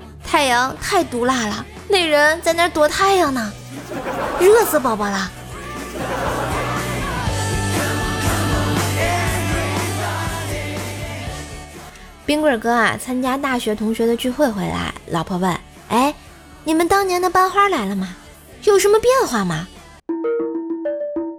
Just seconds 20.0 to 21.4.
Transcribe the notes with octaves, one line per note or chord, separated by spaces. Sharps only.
E4
A#4
E4
E4
E4
D5
D5
E4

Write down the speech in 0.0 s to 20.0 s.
太阳太毒辣了，那人在那躲太阳呢，热死宝宝了。冰棍哥啊，参加大学同学的聚会回来，老婆问：“哎，你们当年的班花来了吗？有什么变化吗？”